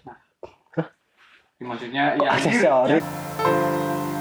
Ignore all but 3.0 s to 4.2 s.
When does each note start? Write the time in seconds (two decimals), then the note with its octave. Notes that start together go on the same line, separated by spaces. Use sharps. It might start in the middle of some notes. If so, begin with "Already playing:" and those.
Already playing: G1 F2 D3
3.39 A4
3.45 G1 G2 F3 C5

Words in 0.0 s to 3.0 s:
lah Ya, maksudnya yang, aksesoris?